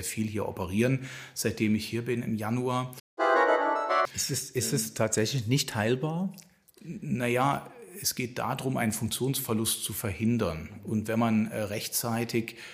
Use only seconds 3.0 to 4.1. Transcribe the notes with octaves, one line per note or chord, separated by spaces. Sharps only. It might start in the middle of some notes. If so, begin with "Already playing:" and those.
E4 F4 G4 G#4 B4 C5
C#4 A#4 B4 C#5 A#5
D#4 E4 A4 B4
D4
E6
F#4 C#5 D5 E5 F#5 C6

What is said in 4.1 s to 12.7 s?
Ist es, ist es tatsächlich nicht heilbar? Naja, es geht darum, einen Funktionsverlust zu verhindern. Und wenn man äh, rechtzeitig